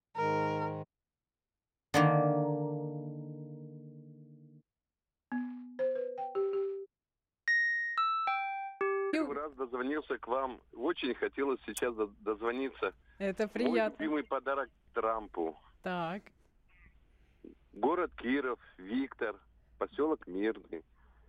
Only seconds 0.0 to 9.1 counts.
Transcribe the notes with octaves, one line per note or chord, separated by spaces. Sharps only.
G#2 D#3 G#3 A#4
D3 D#3 A#3
B3
C5
B4
G5
G4
G4
A#6
E6
G5
G4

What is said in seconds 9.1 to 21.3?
Первый раз дозвонился к вам. Очень хотелось сейчас до- дозвониться. Это Мой приятно. любимый подарок Трампу. Так. Город Киров, Виктор, поселок Мирный.